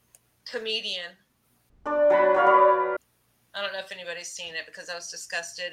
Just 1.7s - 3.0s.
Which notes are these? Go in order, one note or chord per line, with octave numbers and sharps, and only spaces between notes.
D4 D5
F#3 A5 B5
F#3 C#5 F5
B4 D5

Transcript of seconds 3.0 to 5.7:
I don't know if anybody's seen it because I was disgusted.